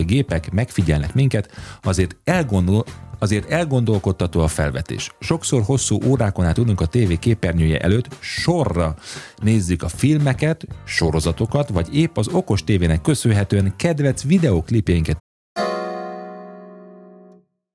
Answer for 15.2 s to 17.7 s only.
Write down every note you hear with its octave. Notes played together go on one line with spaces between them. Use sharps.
F#3 G#3 B3 F4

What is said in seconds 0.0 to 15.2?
a gépek megfigyelnek minket, azért elgondol, Azért elgondolkodtató a felvetés. Sokszor hosszú órákon át ülünk a tévé képernyője előtt, sorra nézzük a filmeket, sorozatokat, vagy épp az okos tévének köszönhetően kedvenc videoklipjeinket